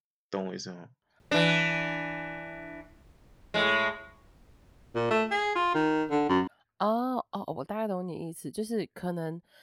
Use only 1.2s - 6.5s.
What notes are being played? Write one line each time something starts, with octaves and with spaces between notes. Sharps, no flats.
E3 D4
A2 G#3
A#2
A3
G#4
F4
D#3
D3
F#2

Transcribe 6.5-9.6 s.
哦哦，我大概懂你意思，就是可能